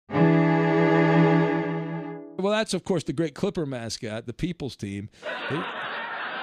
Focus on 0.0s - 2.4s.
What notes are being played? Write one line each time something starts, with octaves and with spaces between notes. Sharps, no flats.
E3 D4 G#4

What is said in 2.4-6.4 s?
Well, that's of course the great Clipper mascot, the People's Team. They,